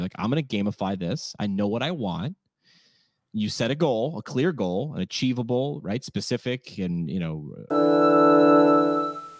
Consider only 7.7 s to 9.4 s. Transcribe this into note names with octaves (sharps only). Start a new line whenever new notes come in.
D3 E3 D4 E6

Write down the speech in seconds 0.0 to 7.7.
like, I'm gonna gamify this. I know what I want. You set a goal, a clear goal, an achievable, right, specific, and you know,